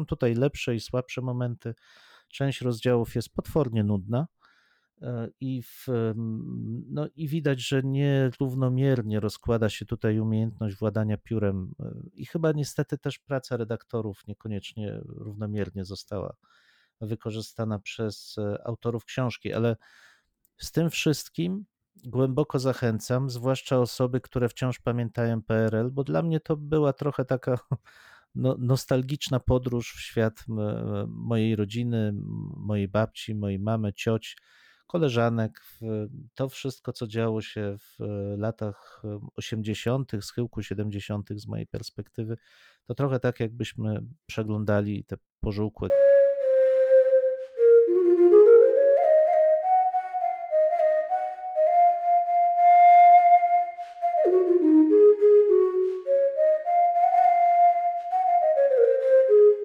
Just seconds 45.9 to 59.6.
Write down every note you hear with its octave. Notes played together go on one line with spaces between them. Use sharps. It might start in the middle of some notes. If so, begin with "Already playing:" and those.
Already playing: C#5
C5
A#4
F4
F#4
F4
F4
G#4
A#4
C5
C#5
F5
D#5
F5
D#5
F#5
F#5
F5
D#5
F5
D#5
F#5
D#5
F5
F5
F5
F5
F5
D#5
F4
F#4
F4
D#4
G#4
G#4
F#4
C#5
D#5
F5
F5
F#5
F5
F#5
F5
F#5
F5
D#5
C#5
C5
A#4
C5
C5
G#4